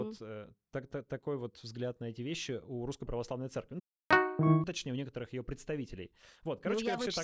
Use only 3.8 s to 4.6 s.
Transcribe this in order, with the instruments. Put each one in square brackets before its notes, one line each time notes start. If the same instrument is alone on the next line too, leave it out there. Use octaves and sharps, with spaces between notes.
[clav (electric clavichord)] D#4 F#4
[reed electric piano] D#3 E4 C#6